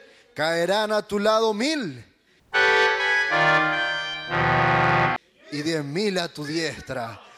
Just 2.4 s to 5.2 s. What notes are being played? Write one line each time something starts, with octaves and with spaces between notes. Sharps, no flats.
G4 A4 B4 C#5 F#5
G#5 B5
D#3 F4 D5
G5
D#2 B2 F3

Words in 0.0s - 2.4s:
Caerán a tu lado mil